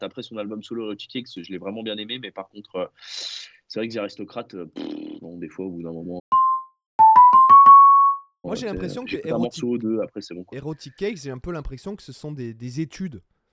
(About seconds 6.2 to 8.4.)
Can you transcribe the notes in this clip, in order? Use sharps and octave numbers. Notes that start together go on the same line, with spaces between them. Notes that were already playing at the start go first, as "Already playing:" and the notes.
C6
A5
B5
C6
C#6
C#6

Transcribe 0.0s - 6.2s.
Après son album solo Cakes, je l'ai vraiment bien aimé, mais par contre, euh, c'est vrai que The Aristocrate, euh, pff, bon, des fois, au bout d'un moment.